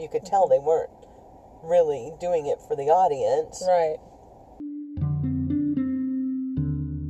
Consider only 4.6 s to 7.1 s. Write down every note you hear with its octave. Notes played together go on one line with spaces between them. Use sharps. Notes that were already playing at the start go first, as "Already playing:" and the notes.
Already playing: D4
F2 D3
C4
D4
C4
D#2 D3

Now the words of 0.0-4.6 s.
You could tell they weren't really doing it for the audience. Right.